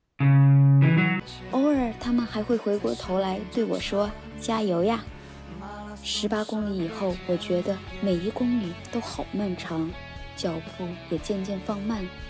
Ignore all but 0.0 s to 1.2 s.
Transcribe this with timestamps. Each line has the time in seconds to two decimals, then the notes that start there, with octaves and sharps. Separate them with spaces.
0.20 C#3
0.82 E3
0.98 F#3